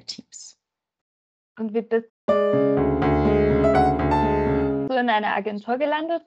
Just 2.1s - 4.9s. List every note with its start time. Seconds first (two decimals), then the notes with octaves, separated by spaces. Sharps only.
2.28 G#3 D5
2.53 C#3
2.77 D2
3.02 D2
3.25 G#3
3.50 C#3
3.64 E5
3.74 D2 F#5
3.99 D2
4.11 A5
4.23 G#3
4.47 C#3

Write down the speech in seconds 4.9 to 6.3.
du in einer Agentur gelandet?